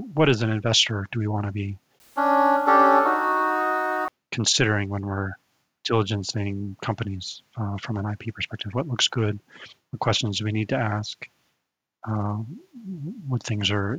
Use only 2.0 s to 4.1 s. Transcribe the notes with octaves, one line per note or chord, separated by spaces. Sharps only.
C#4 D4
C#4 D4 G4 A4
D#4 F#4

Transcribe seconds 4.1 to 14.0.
considering when we're diligencing companies uh, from an IP perspective? What looks good? What questions do we need to ask? Uh, what things are,